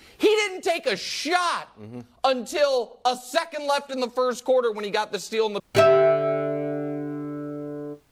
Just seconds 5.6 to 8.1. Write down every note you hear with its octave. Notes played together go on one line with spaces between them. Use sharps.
D3 G4 E5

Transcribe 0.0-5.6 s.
He didn't take a shot mm-hmm. until a second left in the first quarter when he got the steal in the